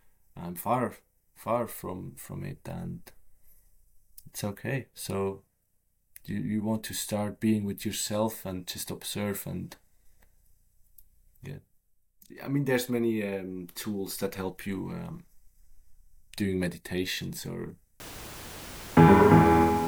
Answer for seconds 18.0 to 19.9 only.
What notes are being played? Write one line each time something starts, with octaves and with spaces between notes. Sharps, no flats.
E2
G2
G#2
E2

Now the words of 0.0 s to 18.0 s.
i'm far far from from it and it's okay so you, you want to start being with yourself and just observe and yeah i mean there's many um, tools that help you um, doing meditations or